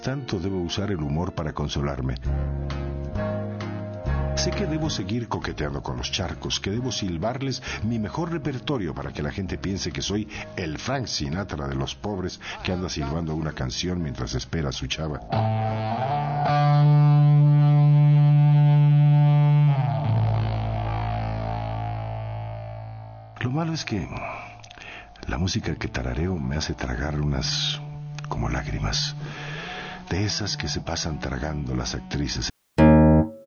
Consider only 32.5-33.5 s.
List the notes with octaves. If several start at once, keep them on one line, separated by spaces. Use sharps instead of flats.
D#2